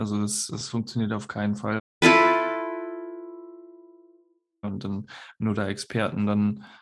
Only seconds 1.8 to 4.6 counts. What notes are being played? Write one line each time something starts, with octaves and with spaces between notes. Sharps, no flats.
E4 F4 A4 B4